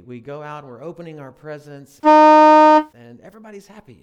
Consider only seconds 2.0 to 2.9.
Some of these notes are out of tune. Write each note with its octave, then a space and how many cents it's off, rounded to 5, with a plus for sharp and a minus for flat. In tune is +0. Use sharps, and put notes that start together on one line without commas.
D#4 -25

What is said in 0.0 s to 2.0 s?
we go out we're opening our presents,